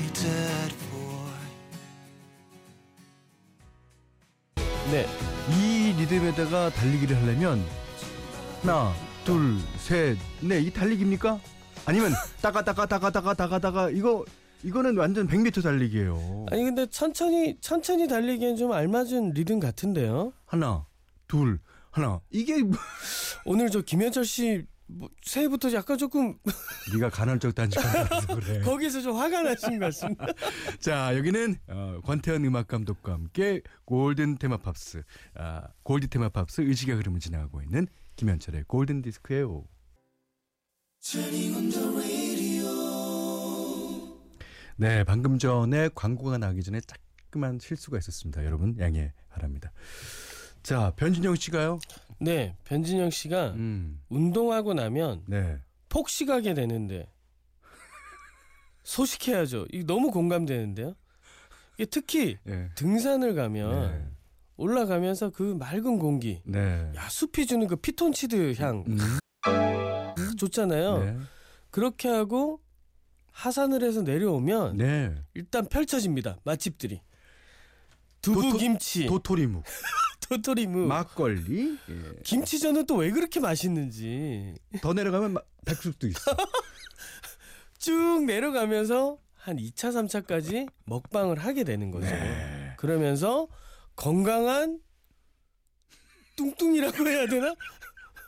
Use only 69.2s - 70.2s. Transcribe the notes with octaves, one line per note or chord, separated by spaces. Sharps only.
G2 A3 E5 G#5 D6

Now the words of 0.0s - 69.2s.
for? 네. 이 리듬에다가 달리기를 하려면 하나, 둘, 셋, 네, 이 달리기입니까? 아니면 따가 따가 따가 따가 따가 따가 이거 이거는 완전 100m 달리기예요. 아니 근데 천천히 천천히 달리기엔 좀 알맞은 리듬 같은데요. 하나, 둘, 하나. 이게 뭐- 오늘 저 김현철 씨 뭐, 새해부터 약간 조금 네가 간헐적 단식한다서 그래. 거기서 좀 화가 나신 것 같습니다. 자 여기는 어, 권태은 음악 감독과 함께 골든 테마 팝스, 아, 골디 테마 팝스 의식의 흐름을 진행하고 있는 김현철의 골든 디스크예요. 네, 방금 전에 광고가 나기 전에 자꾸만 실수가 있었습니다. 여러분 양해 바랍니다. 자, 변진영 씨가요? 네, 변진영 씨가 음, 운동하고 나면 네. 폭식하게 되는데 소식해야죠. 이거 너무 공감되는데요. 이게 특히 예. 등산을 가면 네. 올라가면서 그 맑은 공기, 네. 야 숲이 주는 그 피톤치드 향 음,